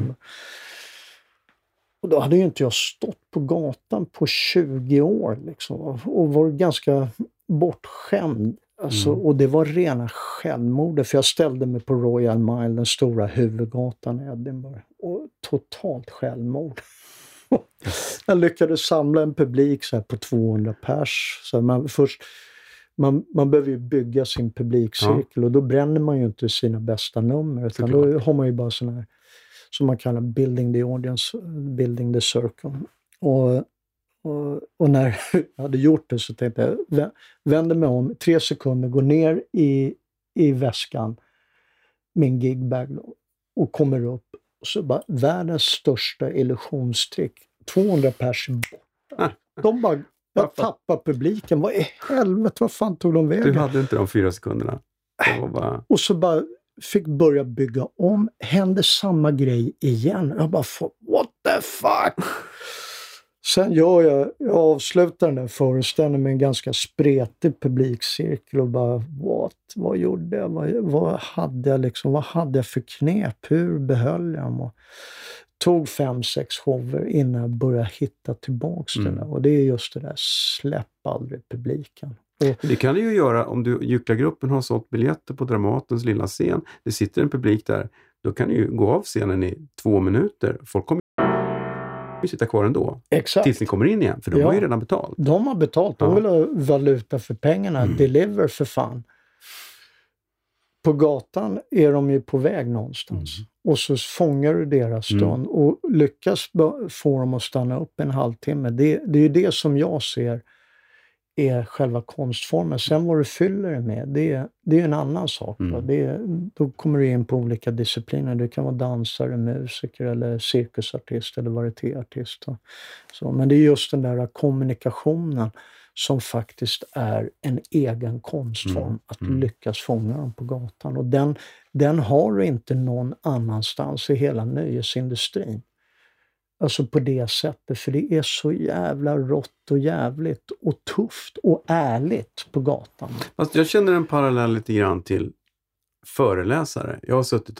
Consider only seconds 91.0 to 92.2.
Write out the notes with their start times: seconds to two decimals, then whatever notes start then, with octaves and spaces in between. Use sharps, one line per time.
91.18 C2 C3 F#3 A3 E4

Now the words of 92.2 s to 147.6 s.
ju sitta kvar ändå. Exakt. Tills ni kommer in igen, för de ja. har ju redan betalt. De har betalt. De vill ha valuta för pengarna. Mm. Deliver för fan. På gatan är de ju på väg någonstans. Mm. Och så fångar du deras stund mm. och lyckas få dem att stanna upp en halvtimme. Det, det är ju det som jag ser är själva konstformen. Sen vad du fyller det med, det, det är en annan sak. Mm. Det, då kommer du in på olika discipliner. Du kan vara dansare, musiker eller cirkusartist eller varietéartist. Så, men det är just den där kommunikationen som faktiskt är en egen konstform, mm. att mm. lyckas fånga dem på gatan. Och den, den har du inte någon annanstans i hela nöjesindustrin. Alltså på det sättet, för det är så jävla rått och jävligt och tufft och ärligt på gatan. Fast jag känner en parallell lite grann till föreläsare. Jag har suttit